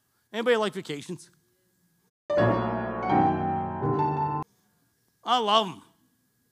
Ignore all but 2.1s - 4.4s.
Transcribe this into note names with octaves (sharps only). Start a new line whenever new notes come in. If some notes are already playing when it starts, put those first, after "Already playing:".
D5
A#1 A2 F#3 A#3 C#5
F#5
F#2 D#3 F#3 A#3 G5
D#2 D3 G3
A5
A5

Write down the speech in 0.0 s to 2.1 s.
Anybody like vacations?